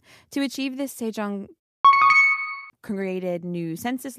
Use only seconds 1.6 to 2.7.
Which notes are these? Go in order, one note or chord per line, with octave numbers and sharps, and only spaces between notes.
C#6
C#7
D#6
C#7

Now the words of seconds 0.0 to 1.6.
To achieve this, Sejong